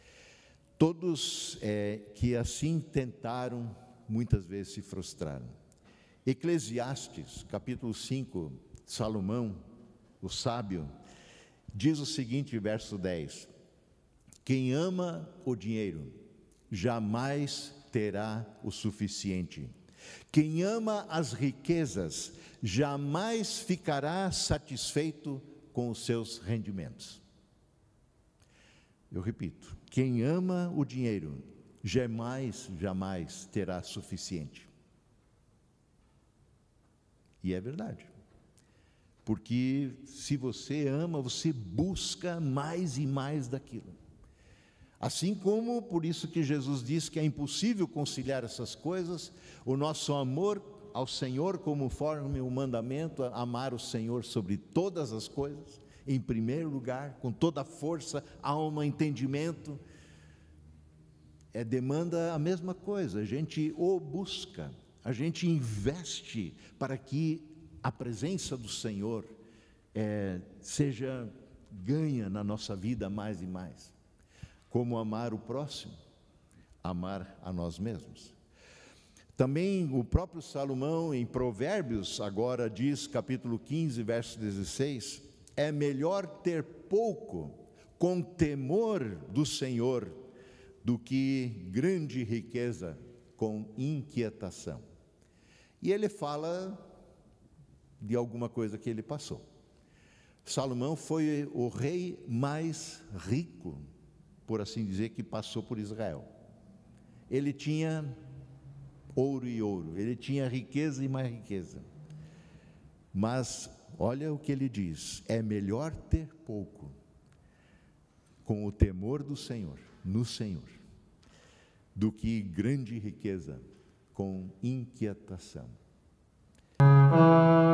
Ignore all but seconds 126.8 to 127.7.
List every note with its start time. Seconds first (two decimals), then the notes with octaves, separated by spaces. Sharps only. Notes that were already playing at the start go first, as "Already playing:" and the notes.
Already playing: C#3
127.15 E3